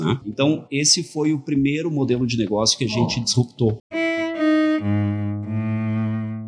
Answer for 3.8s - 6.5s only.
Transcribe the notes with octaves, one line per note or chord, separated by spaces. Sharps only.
E4
D#4
G#2
A2